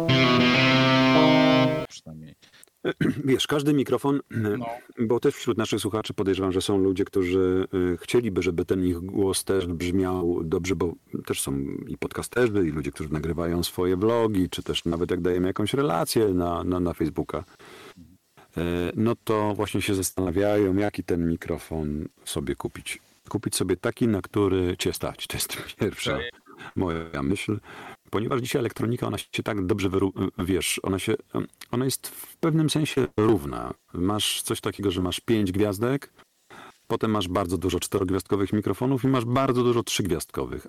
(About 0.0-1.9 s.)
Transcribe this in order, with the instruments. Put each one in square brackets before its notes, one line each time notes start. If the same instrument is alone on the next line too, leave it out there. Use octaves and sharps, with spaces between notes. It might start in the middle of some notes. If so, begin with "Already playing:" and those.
Already playing: [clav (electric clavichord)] E3
[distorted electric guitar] C3
B2
B2
C3
[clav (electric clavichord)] D#3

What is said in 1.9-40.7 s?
przynajmniej. Wiesz, każdy mikrofon, No. bo też wśród naszych słuchaczy podejrzewam, że są ludzie, którzy y, chcieliby, żeby ten ich głos też brzmiał dobrze, bo też są i podcasterzy, i ludzie, którzy nagrywają swoje vlogi, czy też nawet jak dajemy jakąś relację na, na, na Facebooka, y, no to właśnie się zastanawiają, jaki ten mikrofon sobie kupić. Kupić sobie taki, na który cię stać. To jest pierwsza moja myśl. Ponieważ dzisiaj elektronika, ona się tak dobrze, wiesz, ona się, ona jest w pewnym sensie równa. Masz coś takiego, że masz pięć gwiazdek, potem masz bardzo dużo czterogwiazdkowych mikrofonów i masz bardzo dużo trzygwiazdkowych,